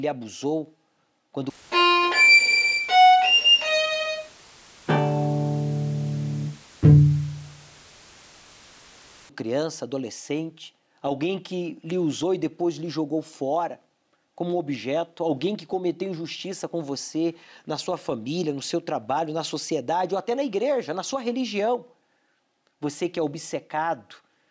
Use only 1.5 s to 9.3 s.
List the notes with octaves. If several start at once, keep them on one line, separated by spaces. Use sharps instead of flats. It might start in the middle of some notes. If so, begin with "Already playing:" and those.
F4
D7
F#5
F7
D#5
A2 D3 G4 A4 D5
F2 A2 D3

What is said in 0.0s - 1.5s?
lhe abusou quando